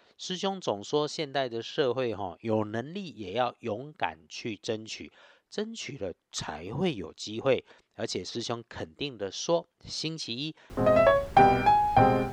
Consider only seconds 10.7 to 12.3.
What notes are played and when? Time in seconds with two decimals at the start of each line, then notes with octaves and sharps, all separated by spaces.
10.77 B2 G#3 C4
10.86 D#5
10.96 E5
11.07 C#5
11.37 C2 B2 G3 B3 G5
11.66 G#5
11.97 C2 B2 G#3 C4 G5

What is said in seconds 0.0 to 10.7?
师兄总说，现代的社会哈，有能力也要勇敢去争取，争取了才会有机会。而且师兄肯定的说，星期一